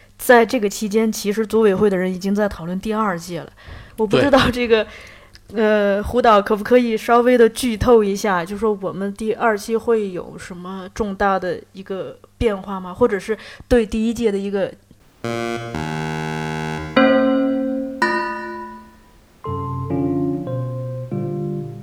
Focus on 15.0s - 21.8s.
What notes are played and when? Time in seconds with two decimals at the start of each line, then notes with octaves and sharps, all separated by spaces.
15.24 A#2
15.74 D#2
16.96 A#3 C#4 C5
18.02 A3 F4 B5 F#6 A6 A#6
19.44 F#2 C3 A4 C6
19.90 D3 F3 C#4 D4 F4
20.47 B2 C5
21.11 A#2 D3 G3 F4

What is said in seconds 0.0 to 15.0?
在这个期间，其实组委会的人已经在讨论第二届了。我不知道这个，呃，胡导可不可以稍微的剧透一下，就说我们第二期会有什么重大的一个变化吗？或者是对第一届的一个